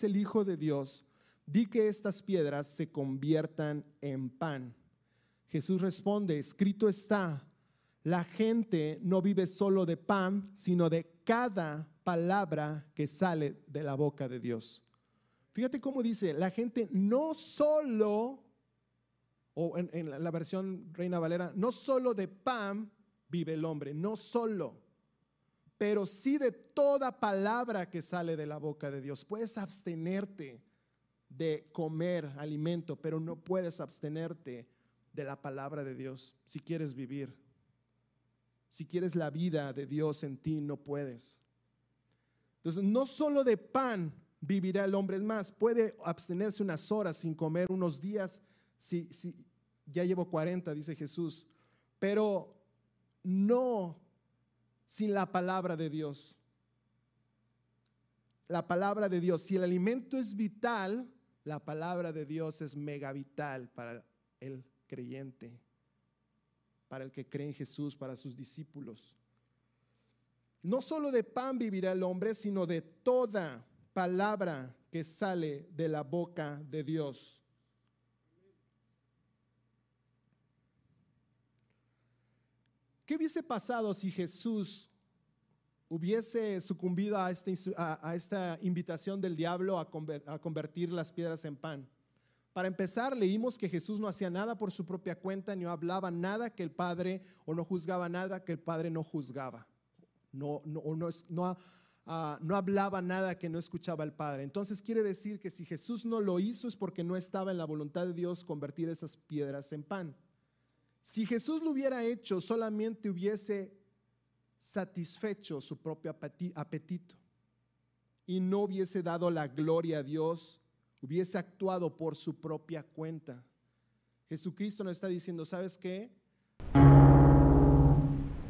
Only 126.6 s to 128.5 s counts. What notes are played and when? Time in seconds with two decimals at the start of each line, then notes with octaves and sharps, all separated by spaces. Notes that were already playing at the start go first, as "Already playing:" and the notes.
126.75 G#1 C#2 C#3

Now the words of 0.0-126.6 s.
el Hijo de Dios, di que estas piedras se conviertan en pan. Jesús responde, escrito está, la gente no vive solo de pan, sino de cada palabra que sale de la boca de Dios. Fíjate cómo dice, la gente no solo, o en, la versión Reina Valera, no solo de pan vive el hombre, no solo, pero sí de toda palabra que sale de la boca de Dios. Puedes abstenerte de comer alimento, pero no puedes abstenerte de la palabra de Dios si quieres vivir. Si quieres la vida de Dios en ti, no puedes. Entonces, no solo de pan vivirá el hombre, es más, puede abstenerse unas horas sin comer, unos días, si, si ya llevo 40, dice Jesús, pero no sin la palabra de Dios. La palabra de Dios, si el alimento es vital, La palabra de Dios es mega vital para el creyente, para el que cree en Jesús, para sus discípulos. No solo de pan vivirá el hombre, sino de toda palabra que sale de la boca de Dios. ¿Qué hubiese pasado si Jesús hubiese sucumbido a esta, a, esta invitación del diablo a, convertir las piedras en pan? Para empezar, leímos que Jesús no hacía nada por su propia cuenta, ni hablaba nada que el Padre, o no juzgaba nada que el Padre no juzgaba. No, no, no, no, ah, no hablaba nada que no escuchaba el Padre. Entonces quiere decir que si Jesús no lo hizo es porque no estaba en la voluntad de Dios convertir esas piedras en pan. Si Jesús lo hubiera hecho, solamente hubiese satisfecho su propio apetito y no hubiese dado la gloria a Dios, hubiese actuado por su propia cuenta. Jesucristo nos está diciendo, ¿sabes qué?